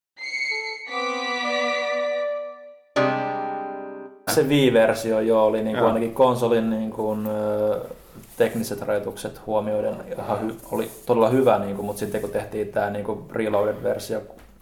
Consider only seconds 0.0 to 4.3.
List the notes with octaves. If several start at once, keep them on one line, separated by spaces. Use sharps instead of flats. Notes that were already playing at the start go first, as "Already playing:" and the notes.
C7 C#7
A4
B3 C4 D6 B6
D5
C3 G3 G#3 D4